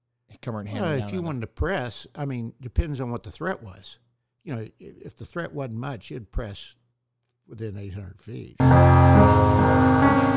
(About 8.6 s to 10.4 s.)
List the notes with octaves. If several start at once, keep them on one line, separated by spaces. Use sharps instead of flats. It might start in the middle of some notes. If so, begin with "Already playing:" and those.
Already playing: F1
F2
G#2
G#1
C#4